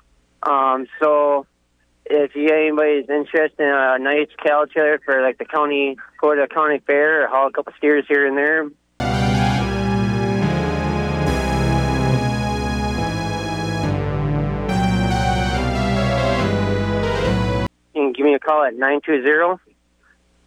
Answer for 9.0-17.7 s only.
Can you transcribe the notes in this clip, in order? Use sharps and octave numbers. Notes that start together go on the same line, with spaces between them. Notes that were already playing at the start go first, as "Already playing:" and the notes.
Already playing: C#2 B2 G3 F5 F#5
G5
G#5
C2 A#2 G3
D#2 D3 F3 G#3
C2 C3 E3 G#3 G#5
C#2 B2 G#3
A1 G#2 E3
A1 G2 D3
C2 A#2 F#3 G5
F#5
C2 B2 G3 F5
E5
C#5
C5
G1 G2 E3 G#3 B4
A#4
C5
B1 A2 F#3 B4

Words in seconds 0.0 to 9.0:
Um, so if you anybody's interested in a nice cow trailer for like the county, go to the county fair or haul a couple steers here and there, you